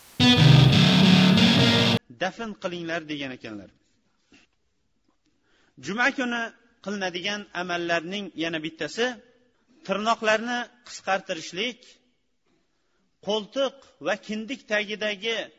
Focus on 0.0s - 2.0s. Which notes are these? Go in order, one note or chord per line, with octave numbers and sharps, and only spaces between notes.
B3 B4
C2 D#3
F#3 A3
F#3 A3
A#3 C#4
B1 A#3